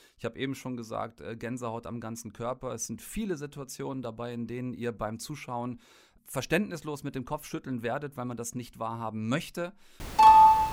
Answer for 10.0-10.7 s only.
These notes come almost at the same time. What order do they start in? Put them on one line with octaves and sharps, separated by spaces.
A5 C#6 D#6